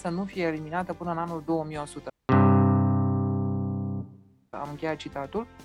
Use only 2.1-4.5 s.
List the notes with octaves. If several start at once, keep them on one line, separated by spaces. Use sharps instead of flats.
G2 C3